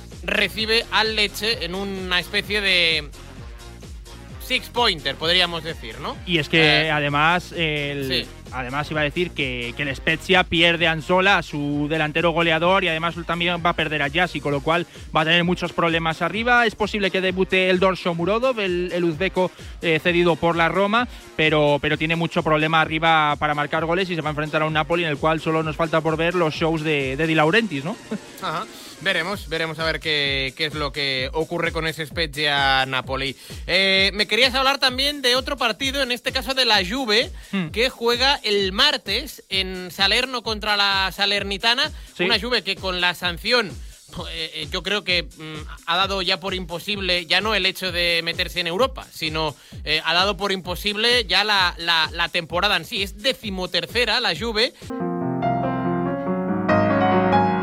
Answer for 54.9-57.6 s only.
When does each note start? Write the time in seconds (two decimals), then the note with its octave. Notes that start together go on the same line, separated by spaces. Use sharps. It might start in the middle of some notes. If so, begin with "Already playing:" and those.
Already playing: A#3 C4
55.00 F3
55.21 C3
55.42 C2 F5
55.63 C4
55.85 F3
56.06 C#4
56.26 F#3
56.48 G#2
56.69 G#1 D#5
56.90 C#4
57.01 F#5
57.11 F#3
57.32 G#1 G#5